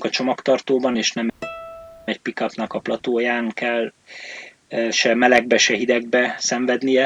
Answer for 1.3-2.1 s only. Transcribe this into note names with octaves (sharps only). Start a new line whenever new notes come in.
E5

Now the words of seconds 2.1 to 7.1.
egy pickupnak a platóján kell se melegbe, se hidegbe szenvednie